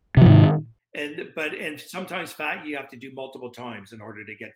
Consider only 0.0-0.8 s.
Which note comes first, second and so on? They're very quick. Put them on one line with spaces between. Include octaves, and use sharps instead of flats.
C3 F3 G#2 D#3